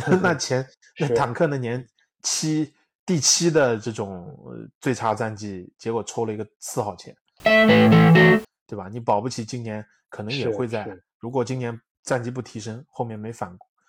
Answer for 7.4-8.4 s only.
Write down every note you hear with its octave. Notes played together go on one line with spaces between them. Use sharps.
A3 E5
A2 B4
E3 A4
A3 F#4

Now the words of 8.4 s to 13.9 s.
对吧？你保不齐今年可能也会在，如果今年战绩不提升，后面没反，